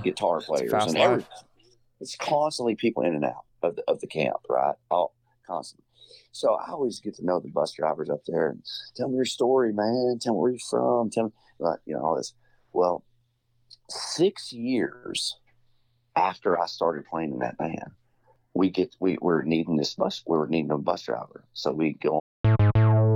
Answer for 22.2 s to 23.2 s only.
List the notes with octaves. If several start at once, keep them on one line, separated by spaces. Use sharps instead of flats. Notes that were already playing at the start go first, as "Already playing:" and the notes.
A2
G#2
A2